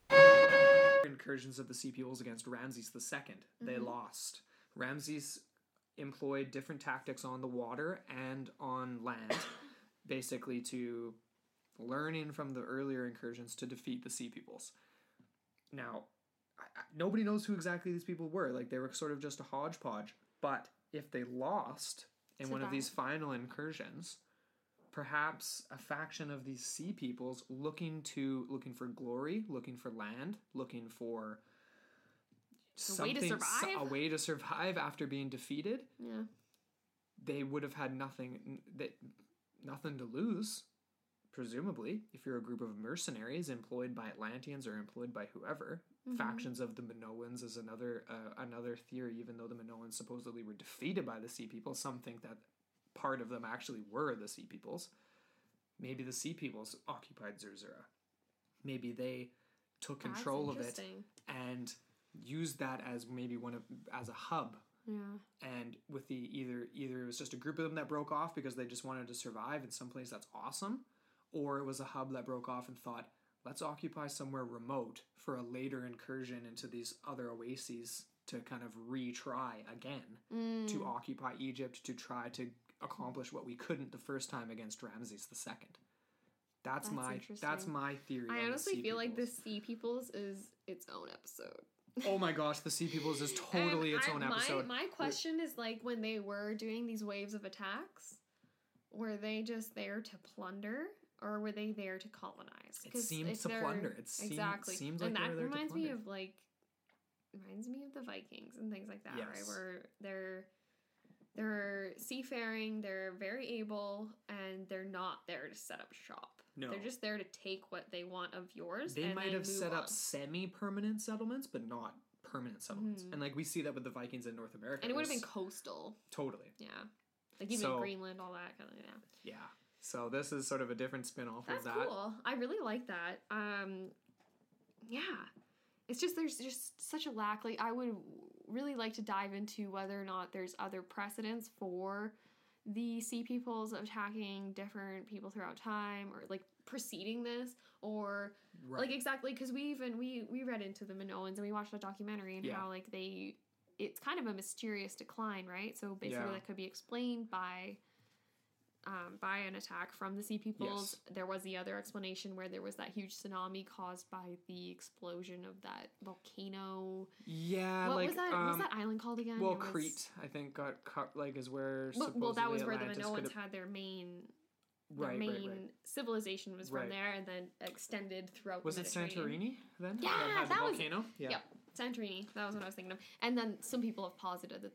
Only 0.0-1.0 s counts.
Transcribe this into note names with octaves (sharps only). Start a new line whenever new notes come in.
C#5
C#5